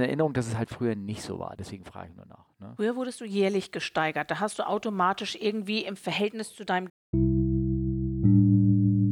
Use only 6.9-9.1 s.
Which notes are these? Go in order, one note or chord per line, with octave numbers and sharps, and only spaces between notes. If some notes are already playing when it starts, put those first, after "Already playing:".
C2 C3 G3 E4
A2 G3 D4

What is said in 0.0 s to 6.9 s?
Erinnerung, dass es halt früher nicht so war. Deswegen frage ich nur nach. Ne? Früher wurdest du jährlich gesteigert. Da hast du automatisch irgendwie im Verhältnis zu deinem